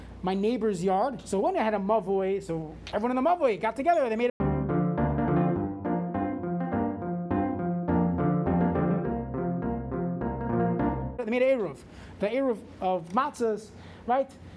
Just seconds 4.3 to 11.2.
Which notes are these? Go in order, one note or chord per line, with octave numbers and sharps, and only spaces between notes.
D2 G3 C4
D3 F3
D2 A#3 D4
A#3 D4
D3 F3
C4 F4
G2
F3 A#3 D4
G2 C4 F4
F3
C4
G2 A#3 D4
F3
G2 C4 F4
F3
F2 A#3 D4
D3 F3
F2 G3 C4
A#3 D4
D3 F3 G3 C4
G3
C2 A#3
C3 F3
C2 A#3
C3 F3
C2 A#3
A#3
A#2 F3
A#3
C2 A#3 D4